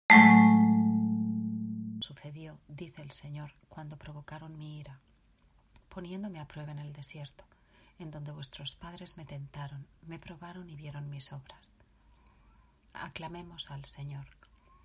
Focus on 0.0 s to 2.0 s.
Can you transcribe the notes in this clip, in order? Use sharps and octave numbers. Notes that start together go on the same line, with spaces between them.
A2 F#3 G#3 A3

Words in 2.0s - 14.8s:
sucedió, dice el Señor, cuando provocaron mi ira, poniéndome a prueba en el desierto, en donde vuestros padres me tentaron, me probaron y vieron mis obras. Aclamemos al Señor.